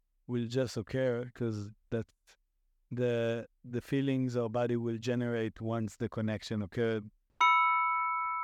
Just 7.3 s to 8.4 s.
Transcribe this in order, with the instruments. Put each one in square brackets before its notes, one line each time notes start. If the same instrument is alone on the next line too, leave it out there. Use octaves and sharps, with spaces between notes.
[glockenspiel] B5 E6 C#7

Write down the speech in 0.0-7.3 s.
will just occur because that's the the feelings our body will generate once the connection occurred.